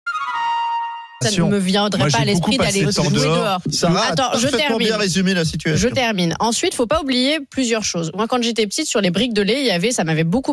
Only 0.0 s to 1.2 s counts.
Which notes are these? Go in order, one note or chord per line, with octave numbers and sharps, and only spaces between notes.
F6
D#6
C#6
B5
A#5